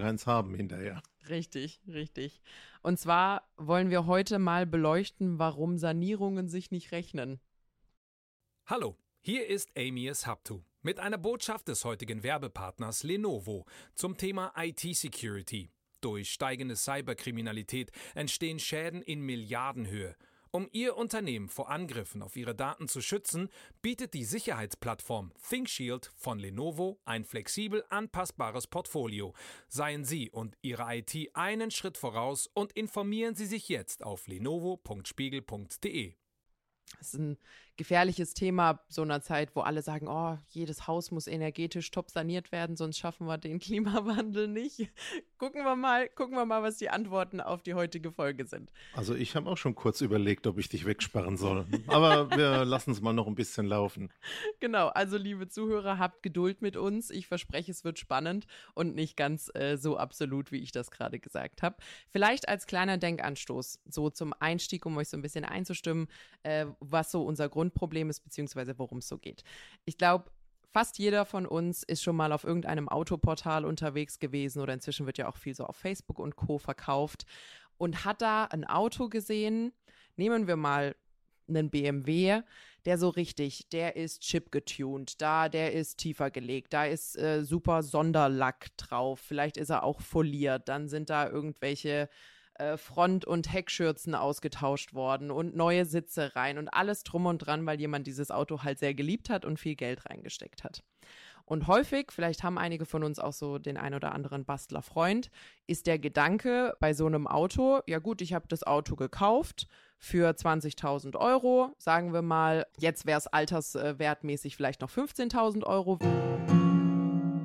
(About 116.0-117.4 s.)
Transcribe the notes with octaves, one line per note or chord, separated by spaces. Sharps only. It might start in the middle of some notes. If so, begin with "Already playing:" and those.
C3 E3 F4 A#4 A5
E3 F3 C#4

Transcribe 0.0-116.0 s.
keins haben hinterher. Richtig, richtig. Und zwar wollen wir heute mal beleuchten, warum Sanierungen sich nicht rechnen. Hallo, hier ist Amias Haptu mit einer Botschaft des heutigen Werbepartners Lenovo zum Thema IT-Security. Durch steigende Cyberkriminalität entstehen Schäden in Milliardenhöhe. Um Ihr Unternehmen vor Angriffen auf Ihre Daten zu schützen, bietet die Sicherheitsplattform ThinkShield von Lenovo ein flexibel anpassbares Portfolio. Seien Sie und Ihre IT einen Schritt voraus und informieren Sie sich jetzt auf lenovo.spiegel.de. Das ist ein gefährliches Thema so einer Zeit, wo alle sagen, oh, jedes Haus muss energetisch top saniert werden, sonst schaffen wir den Klimawandel nicht. gucken wir mal, gucken wir mal, was die Antworten auf die heutige Folge sind. Also ich habe auch schon kurz überlegt, ob ich dich wegsperren soll. Aber wir lassen es mal noch ein bisschen laufen. Genau, also liebe Zuhörer, habt Geduld mit uns. Ich verspreche, es wird spannend und nicht ganz äh, so absolut, wie ich das gerade gesagt habe. Vielleicht als kleiner Denkanstoß, so zum Einstieg, um euch so ein bisschen einzustimmen, äh, was so unser Grundproblem ist, beziehungsweise worum es so geht. Ich glaube, fast jeder von uns ist schon mal auf irgendeinem Autoportal unterwegs gewesen oder inzwischen wird ja auch viel so auf Facebook und Co. verkauft und hat da ein Auto gesehen. Nehmen wir mal einen BMW, der so richtig, der ist chipgetuned, da der ist tiefer gelegt, da ist äh, super Sonderlack drauf, vielleicht ist er auch foliert, dann sind da irgendwelche äh, Front- und Heckschürzen ausgetauscht worden und neue Sitze rein und alles drum und dran, weil jemand dieses Auto halt sehr geliebt hat und viel Geld reingesteckt hat. Und häufig, vielleicht haben einige von uns auch so den ein oder anderen Bastlerfreund, ist der Gedanke bei so einem Auto, ja gut, ich habe das Auto gekauft für 20.000 Euro, sagen wir mal, jetzt wäre es alterswertmäßig vielleicht noch 15.000 Euro